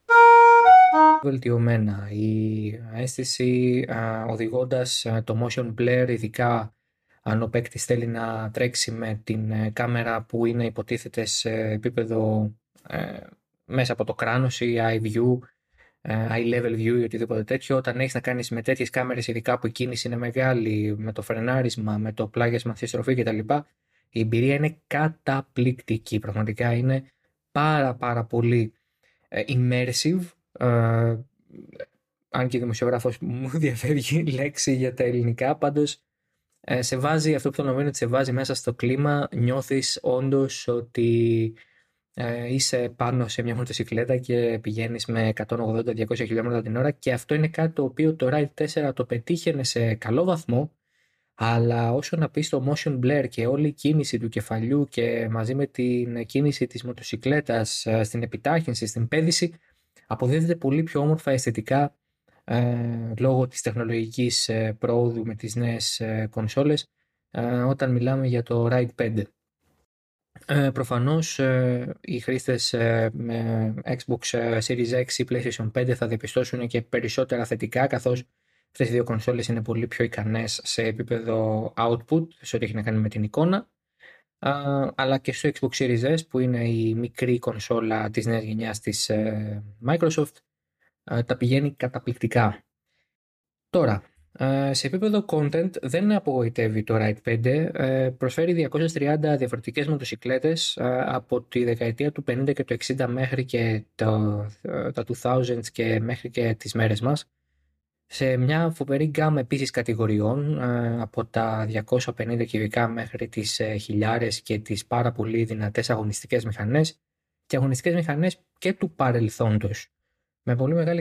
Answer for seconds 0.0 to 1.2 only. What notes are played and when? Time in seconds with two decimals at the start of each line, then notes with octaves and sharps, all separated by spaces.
0.09 A#4
0.65 F#5
0.93 D#4